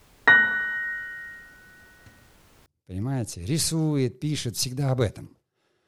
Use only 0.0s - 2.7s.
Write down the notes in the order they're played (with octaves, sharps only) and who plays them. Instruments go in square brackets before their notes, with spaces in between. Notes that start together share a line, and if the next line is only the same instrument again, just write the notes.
[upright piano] F#6 A#6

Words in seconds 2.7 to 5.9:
понимаете? Рисует, пишет, всегда об этом.